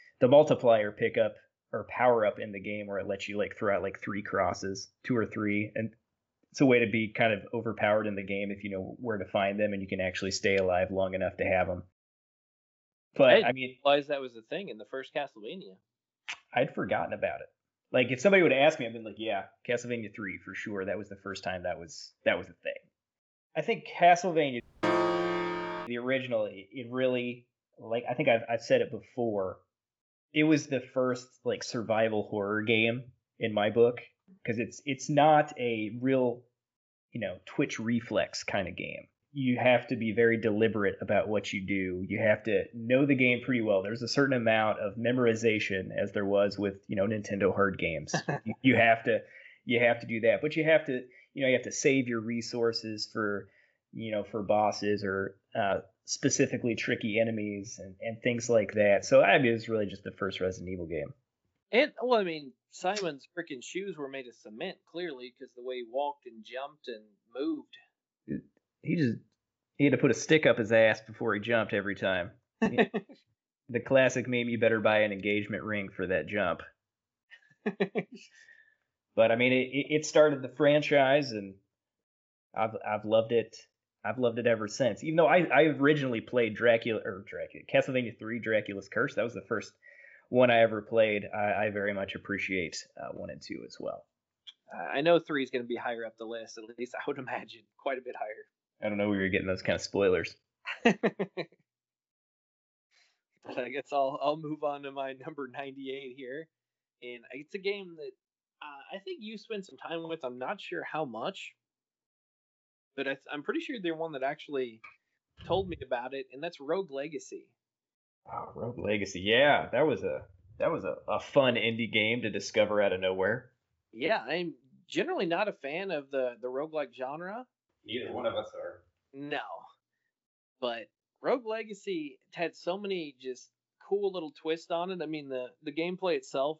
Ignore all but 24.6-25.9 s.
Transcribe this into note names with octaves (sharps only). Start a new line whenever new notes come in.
A2 F3 D#4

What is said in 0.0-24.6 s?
the multiplier pickup or power up in the game where it lets you like throw out like three crosses, two or three, and it's a way to be kind of overpowered in the game if you know where to find them and you can actually stay alive long enough to have them. But Hey. I mean, realized that was a thing in the first Castlevania. I'd forgotten about it. Like if somebody would ask me, I'd been like, "Yeah, Castlevania three for sure." That was the first time that was that was a thing. I think Castlevania,